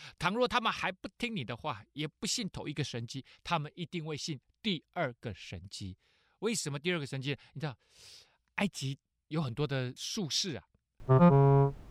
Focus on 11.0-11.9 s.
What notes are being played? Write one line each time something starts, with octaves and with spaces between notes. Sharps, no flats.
C3
F3
C#3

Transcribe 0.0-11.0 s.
倘若他们还不听你的话，也不信头一个神迹，他们一定会信第二个神迹。为什么第二个神迹？你知道，埃及有很多的术士啊，